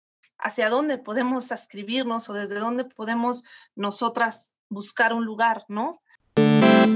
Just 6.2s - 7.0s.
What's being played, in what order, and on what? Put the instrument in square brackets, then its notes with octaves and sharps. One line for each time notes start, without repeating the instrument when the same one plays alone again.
[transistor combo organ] D3 [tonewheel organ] A3
[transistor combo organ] G3 C4 E4